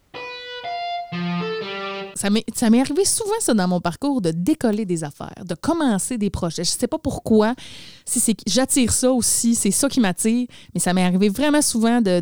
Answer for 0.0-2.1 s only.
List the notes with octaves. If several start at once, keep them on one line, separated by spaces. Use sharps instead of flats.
B4
F5
F3
A4
G3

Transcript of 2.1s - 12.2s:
Ça m'est arrivé souvent, ça, dans mon parcours, de décoller des affaires, de commencer des projets. Je sais pas pourquoi, si j'attire ça aussi, c'est ça qui m'attire, mais ça m'est arrivé vraiment souvent de,